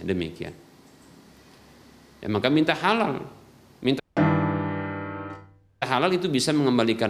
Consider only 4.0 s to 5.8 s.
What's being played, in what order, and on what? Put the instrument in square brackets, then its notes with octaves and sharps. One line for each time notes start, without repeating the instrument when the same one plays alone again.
[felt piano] G2 D#3 E3 D4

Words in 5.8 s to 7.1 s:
halal itu bisa mengembalikan